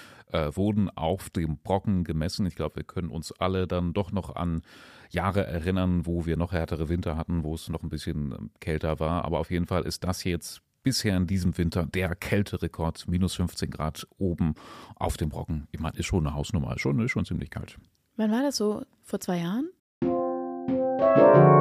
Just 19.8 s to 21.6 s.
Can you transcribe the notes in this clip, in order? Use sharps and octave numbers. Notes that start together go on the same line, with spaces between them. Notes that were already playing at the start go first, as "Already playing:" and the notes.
C4 F4
C4
C#5 E5
G#3 D4 F4 A#4 C5 D5
D3 F3 F#4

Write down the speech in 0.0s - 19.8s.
äh, wurden auf dem Brocken gemessen. Ich glaube, wir können uns alle dann doch noch an Jahre erinnern, wo wir noch härtere Winter hatten, wo es noch ein bisschen ähm, kälter war. Aber auf jeden Fall ist das jetzt bisher in diesem Winter der Kälterekord, minus 15 Grad oben auf dem Brocken. Ich meine, ist schon eine Hausnummer, schon, ist schon ziemlich kalt. Wann war das so? Vor zwei Jahren?